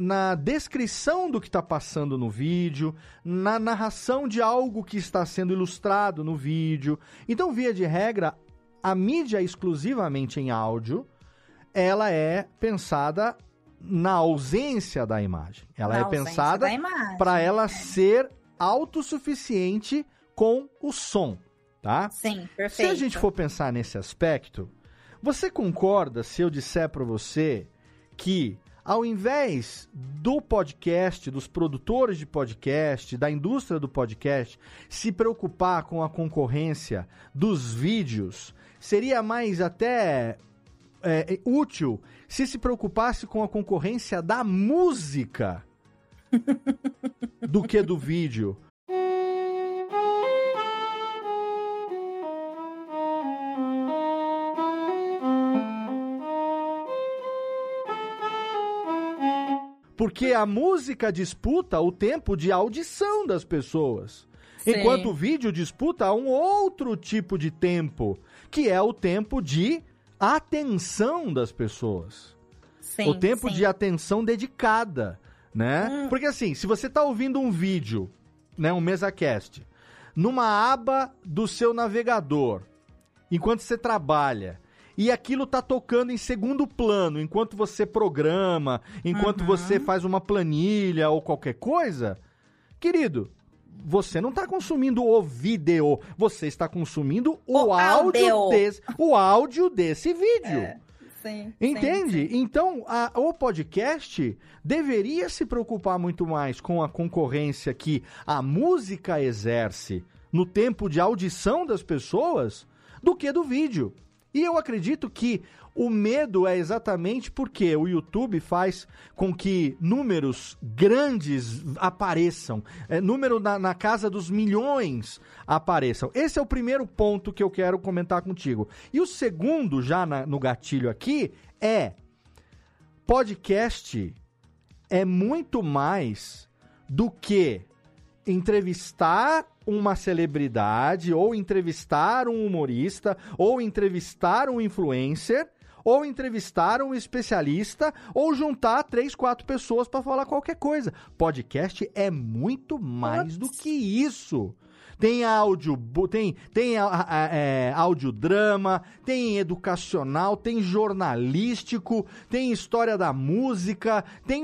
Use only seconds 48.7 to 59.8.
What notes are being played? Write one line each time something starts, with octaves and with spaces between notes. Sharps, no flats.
F#4
G#4
C5
A4
G#4
F#4
D#4
E4
D#4
C#4
C4
D#4
E4
F#4
C4
A3
C4
D#4
C5
C5
A4
A4
G#4
E4
C#4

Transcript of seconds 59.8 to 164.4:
Porque a música disputa o tempo de audição das pessoas. Sim. Enquanto o vídeo disputa um outro tipo de tempo, que é o tempo de atenção das pessoas. Sim, o tempo sim. de atenção dedicada, né? Hum. Porque assim, se você tá ouvindo um vídeo, né, um MesaCast, numa aba do seu navegador, enquanto você trabalha, e aquilo tá tocando em segundo plano, enquanto você programa, enquanto Uhum. você faz uma planilha ou qualquer coisa, querido, você não está consumindo o vídeo, você está consumindo o, O áudio, áudio. desse, o áudio desse vídeo. Sim, Entende? sim, sim. Então, a- o podcast deveria se preocupar muito mais com a concorrência que a música exerce no tempo de audição das pessoas do que do vídeo. E eu acredito que o medo é exatamente porque o YouTube faz com que números grandes apareçam, é, número na, na casa dos milhões apareçam. Esse é o primeiro ponto que eu quero comentar contigo. E o segundo, já na- no gatilho aqui, é podcast é muito mais do que entrevistar uma celebridade, ou entrevistar um humorista, ou entrevistar um influencer, ou entrevistar um especialista, ou juntar três, quatro pessoas para falar qualquer coisa. Podcast é muito mais do que isso. Tem áudio, tem, tem é, audiodrama, tem educacional, tem jornalístico, tem história da música, tem